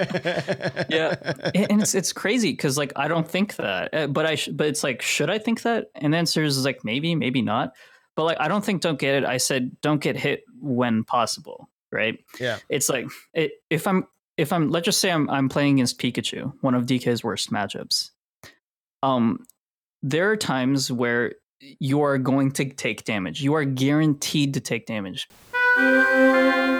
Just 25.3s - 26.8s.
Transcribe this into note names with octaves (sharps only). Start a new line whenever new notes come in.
B4
C4 G4
F4